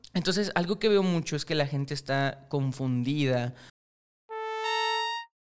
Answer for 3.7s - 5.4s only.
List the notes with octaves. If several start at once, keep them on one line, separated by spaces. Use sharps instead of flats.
A4
A#5